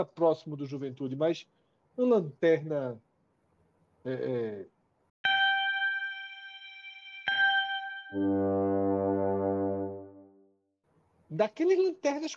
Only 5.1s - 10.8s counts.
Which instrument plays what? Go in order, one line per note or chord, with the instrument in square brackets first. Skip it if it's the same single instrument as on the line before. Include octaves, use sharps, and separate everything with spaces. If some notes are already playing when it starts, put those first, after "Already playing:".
[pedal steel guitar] G5
G5
[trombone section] G2 D4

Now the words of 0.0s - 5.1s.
próximo do Juventude, mas um lanterna é, é,